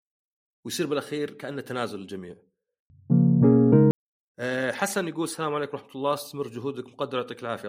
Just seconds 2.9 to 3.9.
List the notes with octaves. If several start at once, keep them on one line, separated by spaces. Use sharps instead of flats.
C#3 F3 A#3
B2 A#3 C#4 G#4
C#3 G#3 D#4 A#4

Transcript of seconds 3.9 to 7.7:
آه، حسن يقول السلام عليكم ورحمة الله. استمر جهودك مقدر يعطيك العافية.